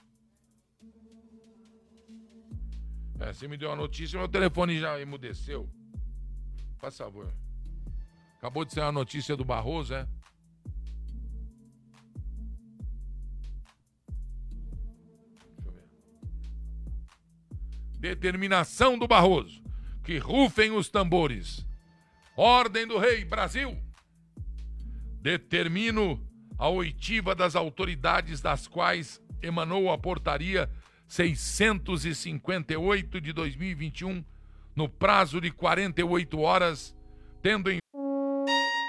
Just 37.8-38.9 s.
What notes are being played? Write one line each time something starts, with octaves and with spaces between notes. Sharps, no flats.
C#4
A#5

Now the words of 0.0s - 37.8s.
É, você me deu uma notícia, meu telefone já emudeceu. Faz favor. Acabou de ser uma notícia do Barroso, é? Deixa eu ver. Determinação do Barroso. Que rufem os tambores. Ordem do Rei, Brasil. Determino a oitiva das autoridades das quais emanou a portaria 658 de 2021, no prazo de 48 horas, tendo em